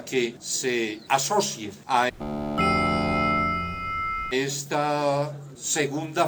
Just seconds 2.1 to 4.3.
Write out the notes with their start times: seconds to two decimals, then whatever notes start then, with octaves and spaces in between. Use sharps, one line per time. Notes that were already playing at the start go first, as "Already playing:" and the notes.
2.20 D2
2.58 F2 G4 E6 C7 D#7